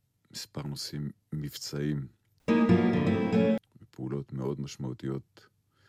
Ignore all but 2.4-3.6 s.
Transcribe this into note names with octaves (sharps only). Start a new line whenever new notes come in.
G#3 A#3 D#4 E4 G#4
B2 F3 F#3 A#3 E4 F4
F2 D3
A3 C4 E4
A3 B3 C#4